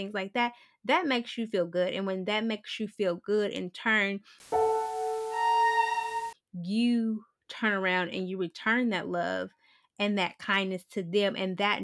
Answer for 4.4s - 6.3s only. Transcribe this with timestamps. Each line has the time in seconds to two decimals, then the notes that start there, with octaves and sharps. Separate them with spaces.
4.52 A4 F#5 A5
5.33 A#5